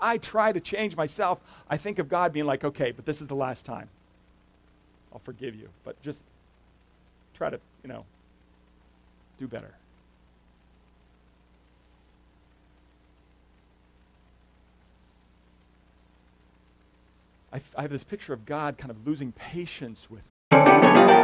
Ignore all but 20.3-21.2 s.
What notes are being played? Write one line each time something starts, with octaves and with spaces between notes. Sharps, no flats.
D3 C4 C#4 A4 D5
B3 D4 E4 F#4 G4 A4
F#3 B3 A4 C#5 G#5
G3 B3 F4 D5 D#5 F5
A#4 F#5 G5 A5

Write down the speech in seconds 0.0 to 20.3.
I try to change myself, I think of God being like, okay, but this is the last time. I'll forgive you, but just try to, you know, do better. I, f- I have this picture of God kind of losing patience with